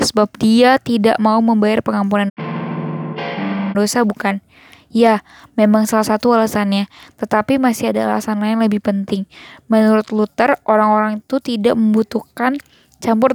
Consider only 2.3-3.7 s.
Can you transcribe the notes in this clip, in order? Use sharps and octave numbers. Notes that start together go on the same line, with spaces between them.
A2 D#3 F3 A#3 A4
G#4 B4 C#5 F5 G5 G#5
G3 A3 D4